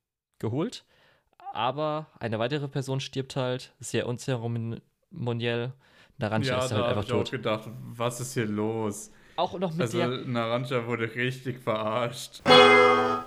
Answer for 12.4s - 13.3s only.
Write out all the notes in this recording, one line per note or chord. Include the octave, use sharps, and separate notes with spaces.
A2 B3 G#4